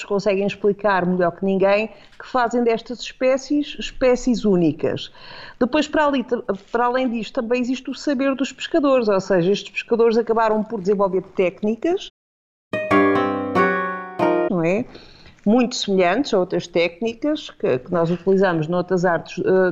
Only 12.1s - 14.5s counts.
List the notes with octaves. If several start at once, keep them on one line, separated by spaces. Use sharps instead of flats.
D#5
G2 G4 C#5 F5
C4
F#3 F#4 G4 C#5
F3 D#4 A#4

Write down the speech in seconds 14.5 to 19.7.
não é? Muito semelhantes a outras técnicas que, que nós utilizamos noutras, artes, uh,